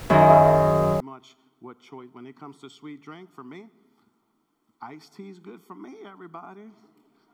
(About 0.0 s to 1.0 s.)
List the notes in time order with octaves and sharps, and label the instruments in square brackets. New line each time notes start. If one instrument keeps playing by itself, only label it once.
[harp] F#2 D#3 F#3 [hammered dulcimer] E4 G#4
[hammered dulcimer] E4 G#4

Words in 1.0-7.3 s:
much what choice, when it comes to sweet drink, for me, iced tea is good for me, everybody.